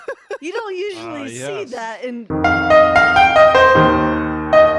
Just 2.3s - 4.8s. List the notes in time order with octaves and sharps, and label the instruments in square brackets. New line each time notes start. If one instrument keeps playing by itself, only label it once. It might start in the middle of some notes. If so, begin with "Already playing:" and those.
Already playing: [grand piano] F2 D#3
F5
D#5
F5
G5
D#5
C5
D#2 D#3
D#5